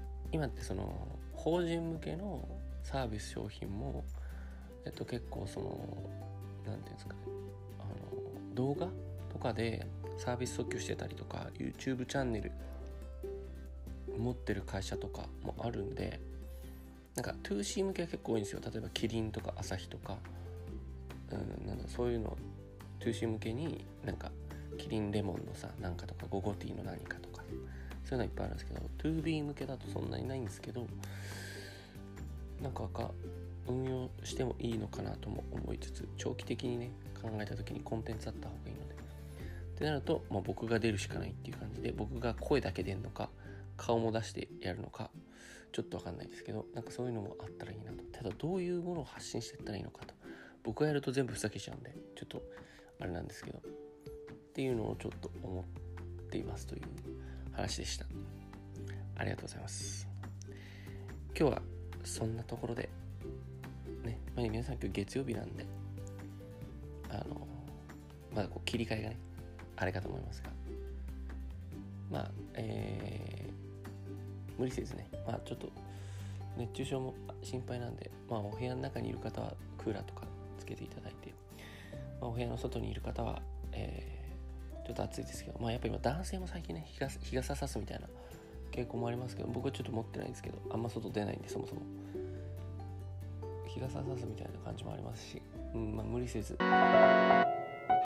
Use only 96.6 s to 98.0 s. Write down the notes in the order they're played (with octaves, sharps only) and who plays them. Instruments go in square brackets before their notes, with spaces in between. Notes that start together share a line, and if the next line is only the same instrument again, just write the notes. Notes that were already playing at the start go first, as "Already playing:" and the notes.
Already playing: [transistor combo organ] F#3 A#3 C#4 F#4 B4
[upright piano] F#5
F5
E5
F5
F5
F#5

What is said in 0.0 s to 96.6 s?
今ってその法人向けのサービス商品もえっと結構その何て言うんですかね。あの動画とかで サービス訴求してたりとか YouTube チャンネル 持ってる会社とかもあるんで なんか 2C 向けは結構多いんですよ。例えばキリンとかアサヒとか、うん、なんだそういうの。2C 向けになんか キリンレモンのさなんかとかゴゴティーの何かとか。そういうのいっぱいあるんですけど 2B 向けだとそんなにないんですけど なんかか運用してもいいのかなとも思いつつ長期的にね考えた時にコンテンツあった方がいいので。ってなると、まあ、僕が出るしかないっていう感じで僕が声だけ出るのか顔も出してやるのかちょっと分かんないですけどなんかそういうのもあったらいいなと。ただどういうものを発信していったらいいのかと。僕がやると全部ふざけちゃうんでちょっとあれなんですけど。っていうのをちょっと思っていますという話でした。ありがとうございます。今日はそんなところでねまあ、皆さん今日月曜日なんであのまだこう切り替えがねあれかと思いますが。まあえー、無理せずねまあちょっと熱中症も心配なんでまあお部屋の中にいる方はクーラーとかつけていただいて、まあ、お部屋の外にいる方は、えー、ちょっと暑いですけどまあやっぱ今男性も最近ね日傘日傘さすみたいな傾向もありますけど僕はちょっと持ってないんですけどあんま外出ないんでそもそも。日傘さすみたいな感じもありますし、うんまあ、無理せず。